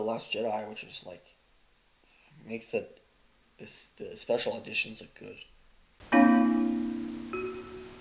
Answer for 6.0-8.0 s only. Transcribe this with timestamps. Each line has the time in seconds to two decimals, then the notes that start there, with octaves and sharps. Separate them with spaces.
6.12 A#3 C4 D4 E4 C#5 F5
7.33 F#4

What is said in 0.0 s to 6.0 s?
Last Jedi, which is like makes the this the special editions look good.